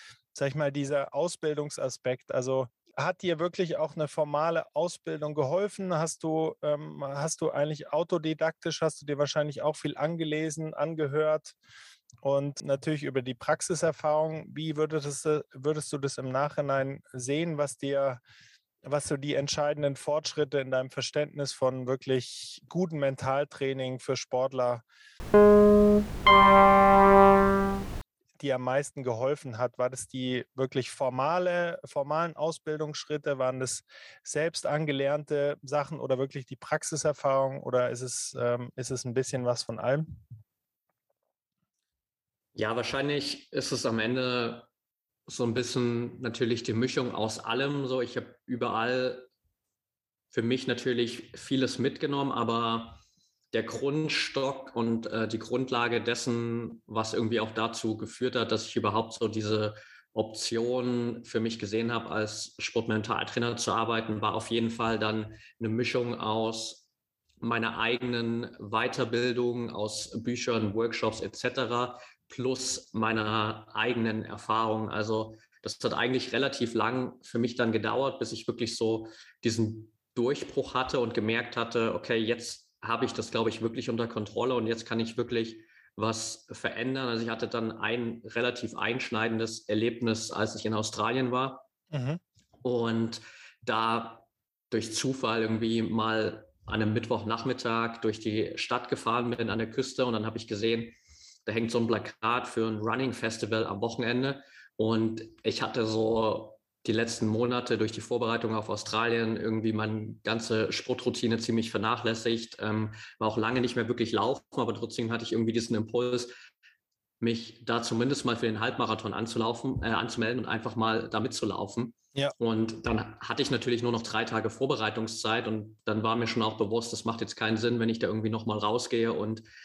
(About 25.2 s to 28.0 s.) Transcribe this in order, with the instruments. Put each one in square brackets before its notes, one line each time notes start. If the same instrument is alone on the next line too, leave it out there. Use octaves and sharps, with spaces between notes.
[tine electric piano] G#3
[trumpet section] G3 [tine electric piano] C6